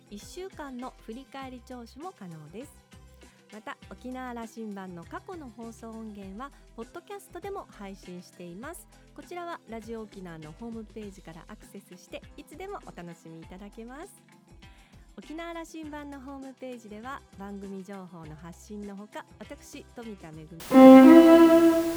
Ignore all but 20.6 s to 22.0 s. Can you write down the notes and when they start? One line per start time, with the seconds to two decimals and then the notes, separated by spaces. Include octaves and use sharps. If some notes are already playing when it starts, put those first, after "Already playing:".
20.72 C4
21.07 E4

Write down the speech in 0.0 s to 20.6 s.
1週間の振り返り聴取も可能です。また沖縄羅針盤の過去の放送音源はポッドキャストでも配信しています。こちらはラジオ沖縄のホームページからアクセスしていつでもお楽しみいただけます。沖縄羅針盤のホームページでは番組情報の発信のほか私富田恵